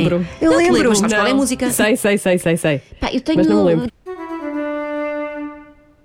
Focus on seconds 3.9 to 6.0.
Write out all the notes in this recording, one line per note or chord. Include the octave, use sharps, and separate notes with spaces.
F#4
E4
E4
D4
D4